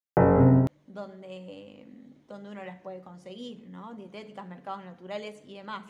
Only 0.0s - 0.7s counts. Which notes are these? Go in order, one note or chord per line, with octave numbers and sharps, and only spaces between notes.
F#1
C3